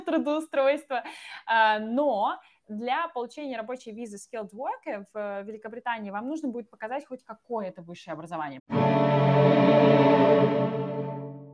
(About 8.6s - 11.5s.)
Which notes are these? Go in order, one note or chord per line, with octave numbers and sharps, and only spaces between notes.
C#3 F#3 A3 D4